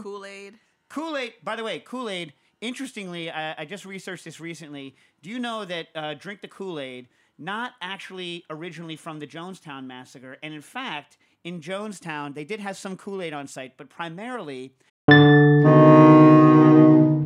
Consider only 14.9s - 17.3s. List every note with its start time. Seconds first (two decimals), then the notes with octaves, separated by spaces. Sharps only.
15.08 D3 A6
15.63 B2 D#3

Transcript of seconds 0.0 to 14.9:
Kool Aid. Kool Aid, by the way, Kool Aid, interestingly, I, I just researched this recently. Do you know that uh, Drink the Kool Aid, not actually originally from the Jonestown massacre, and in fact, in Jonestown, they did have some Kool Aid on site, but primarily